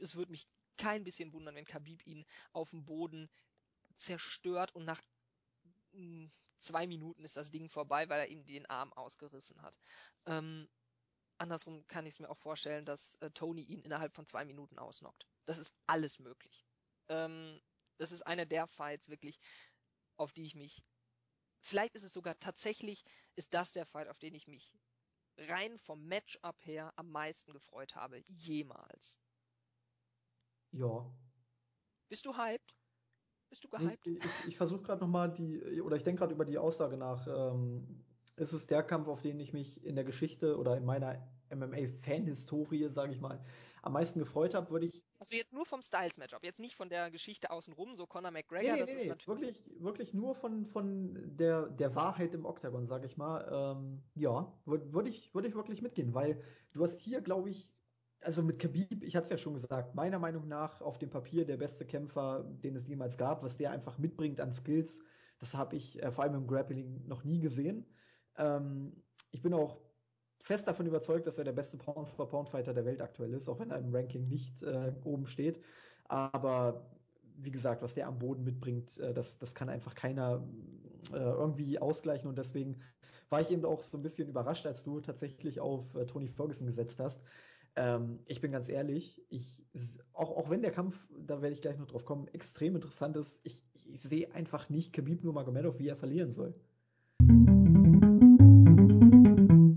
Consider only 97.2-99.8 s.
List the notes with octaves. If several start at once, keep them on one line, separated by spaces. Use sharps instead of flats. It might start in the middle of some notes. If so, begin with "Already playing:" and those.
Already playing: E2 B2
A#3
G3
E3
G3
E3
G3
G#3
B3
G#2 C#4
E3
G3
G#3
A#3
B3
G#3
G3
E3